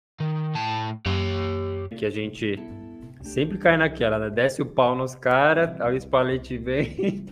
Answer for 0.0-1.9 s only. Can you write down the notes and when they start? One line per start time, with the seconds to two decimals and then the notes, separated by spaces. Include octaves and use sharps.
0.20 D#3
0.55 A2 A5
1.06 F#2 G4 C#5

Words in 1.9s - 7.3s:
Que a gente Sempre cai naquela, né? Desce o pau nos caras, aí o Spalletti vem.